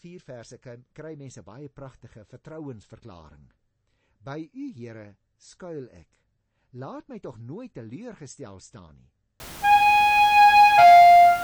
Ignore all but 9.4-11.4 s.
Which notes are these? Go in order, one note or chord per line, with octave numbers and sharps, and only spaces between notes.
G#5
F5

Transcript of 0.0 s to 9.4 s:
4 verse kry mense baie pragtige vertrouensverklaring. By U Here skuil ek. Laat my tog nooit teleurgestel staan nie.